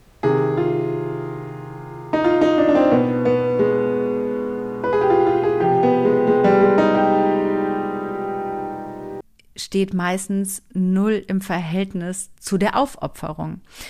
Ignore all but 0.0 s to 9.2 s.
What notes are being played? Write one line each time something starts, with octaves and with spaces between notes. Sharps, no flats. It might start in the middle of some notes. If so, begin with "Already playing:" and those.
C3 D#3 G#4
F4
D#4
F4
D#4
D4
D4
C4
B2 B3
B3
G#3
B4
G#4
G4
F4
F4
G#4
C3 F3 G4
B3
G#3
G#3
G3
G#3
D#4
G4